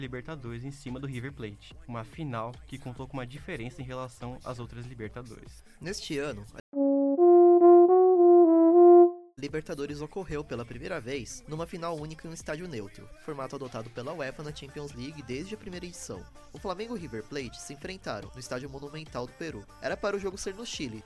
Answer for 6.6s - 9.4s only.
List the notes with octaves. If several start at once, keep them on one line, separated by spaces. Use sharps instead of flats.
C#4
F4
F4
F#4
F4
E4
F4